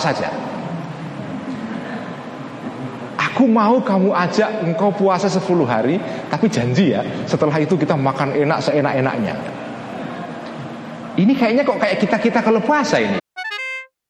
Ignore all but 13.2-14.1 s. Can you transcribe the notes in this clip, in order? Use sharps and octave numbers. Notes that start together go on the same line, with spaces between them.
F#5
A5
G#4
C5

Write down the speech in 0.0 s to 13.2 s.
saja. Aku mau kamu ajak engkau puasa 10 hari Tapi janji ya Setelah itu kita makan enak seenak-enaknya. Ini kayaknya kok kayak kita-kita kalau puasa ini